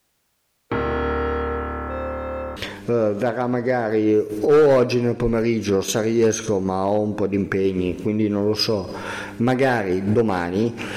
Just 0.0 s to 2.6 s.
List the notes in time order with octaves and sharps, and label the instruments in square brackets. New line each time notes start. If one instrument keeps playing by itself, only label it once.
[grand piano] D1 [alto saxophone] A#4
[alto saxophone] C5